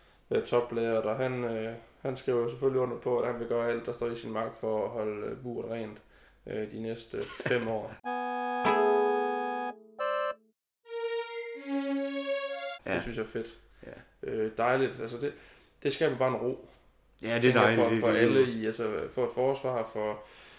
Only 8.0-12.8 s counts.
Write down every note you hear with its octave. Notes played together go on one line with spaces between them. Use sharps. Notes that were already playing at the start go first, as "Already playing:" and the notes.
B3 G#5
A3 E4 G#4
C5 D5 E6
A#4
C7
C#4
C#5
F5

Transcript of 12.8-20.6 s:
Ja. Det synes jeg er fedt. Ja. Øh, dejligt. Altså det, det skaber bare en ro. Ja, det er dejligt. For, det, for det, alle i, altså for et forsvar, for,